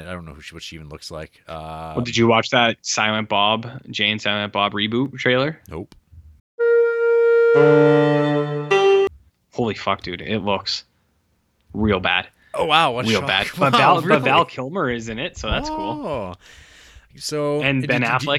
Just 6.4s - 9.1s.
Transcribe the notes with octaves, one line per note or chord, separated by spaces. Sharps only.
A#4
D3
G4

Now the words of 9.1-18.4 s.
Holy fuck, dude! It looks real bad, Oh wow, what real shock. bad. Wow, But Val, really? but Val Kilmer is in it, so that's cool. Oh. So And Ben do- do- Affleck